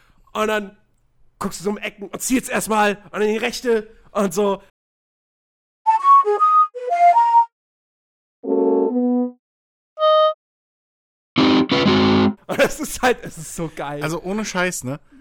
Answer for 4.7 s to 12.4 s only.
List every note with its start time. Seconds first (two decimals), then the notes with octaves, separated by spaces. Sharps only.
5.87 A5
6.00 C#6
6.24 G#4
6.39 D#6
6.76 B4
6.90 F5
7.15 A#5
8.44 G#3 A#3 C#4 F#4 A4
8.89 B3
10.00 D#5
11.38 C4 D#4 G4
11.72 C#4 F4 B4
11.86 G#3 C4 F#4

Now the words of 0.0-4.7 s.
und dann guckst du so um Ecken und zieh jetzt erstmal und dann die rechte und so.